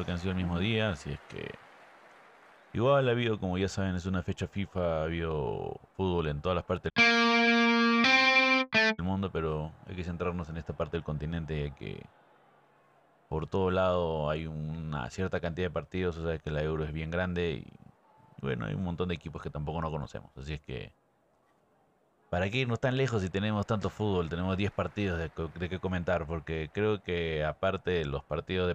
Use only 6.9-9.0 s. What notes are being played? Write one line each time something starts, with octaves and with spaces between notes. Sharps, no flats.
A#3
C4
A3